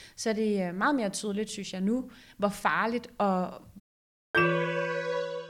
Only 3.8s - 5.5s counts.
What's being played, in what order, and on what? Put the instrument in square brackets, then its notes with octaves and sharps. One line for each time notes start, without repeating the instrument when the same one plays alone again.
[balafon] E3 F4 A4 [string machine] B4 C#5 [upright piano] G6 E7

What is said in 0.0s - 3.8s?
så er det øh, meget mere tydeligt, synes jeg nu, hvor farligt og